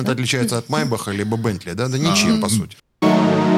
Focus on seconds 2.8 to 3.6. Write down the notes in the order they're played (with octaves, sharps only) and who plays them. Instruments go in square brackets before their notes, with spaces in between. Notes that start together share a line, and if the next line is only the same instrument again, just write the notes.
[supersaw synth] G#2 D#3 F#3 A3 D#4 C#6